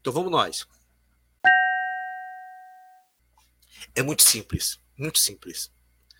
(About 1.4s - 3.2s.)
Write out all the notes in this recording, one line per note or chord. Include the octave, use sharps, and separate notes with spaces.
F#5 G6 A#6 F7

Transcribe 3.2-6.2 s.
É muito simples. Muito simples.